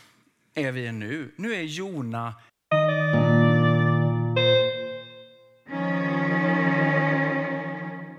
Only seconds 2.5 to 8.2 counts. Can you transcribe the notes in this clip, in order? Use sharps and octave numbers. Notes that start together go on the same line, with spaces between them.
D#3 D#5
D5
A#2 D4
C5
D#3 F3 C#4